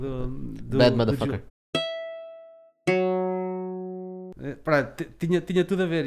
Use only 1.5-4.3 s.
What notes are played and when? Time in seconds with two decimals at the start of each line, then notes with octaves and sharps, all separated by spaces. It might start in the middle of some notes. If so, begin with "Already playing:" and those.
1.75 E5
2.87 F#3